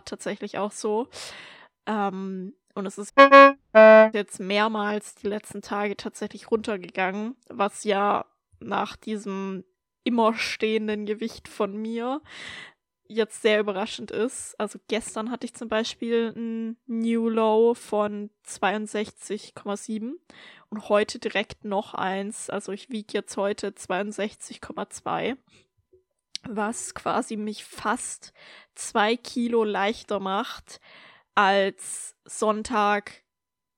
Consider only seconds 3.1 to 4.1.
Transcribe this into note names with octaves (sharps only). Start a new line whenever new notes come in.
C#4
C#4
A3